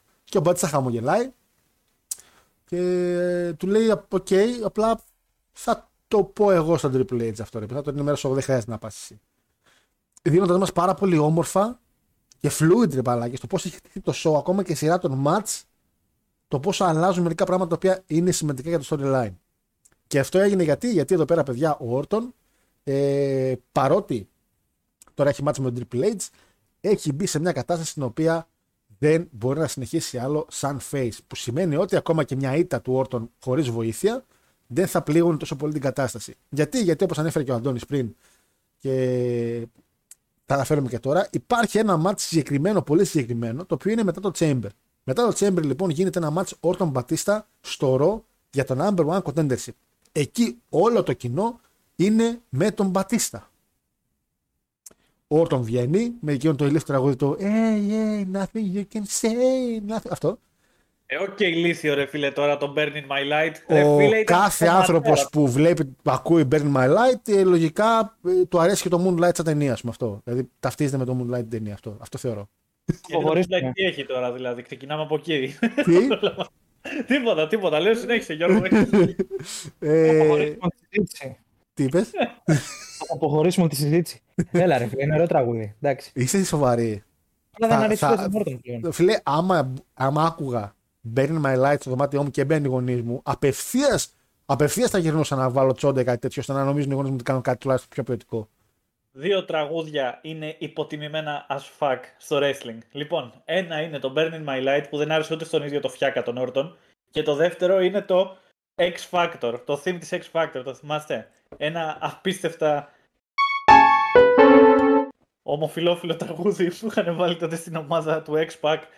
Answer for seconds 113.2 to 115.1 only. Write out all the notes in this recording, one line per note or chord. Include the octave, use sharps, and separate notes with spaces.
C#6
G#5 A5 C#6
B4
C4 C#4 A4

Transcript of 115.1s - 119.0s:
ομοφιλόφιλο τραγούδι που είχαν βάλει τότε στην ομάδα του X Pac,